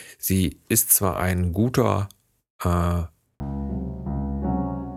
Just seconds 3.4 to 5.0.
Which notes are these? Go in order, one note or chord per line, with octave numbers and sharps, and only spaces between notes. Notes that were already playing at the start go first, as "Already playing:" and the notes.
Already playing: C#2
C3 F#3
C#2
C3 F#3 C#4 F#4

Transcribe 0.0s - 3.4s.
sie ist zwar ein guter äh,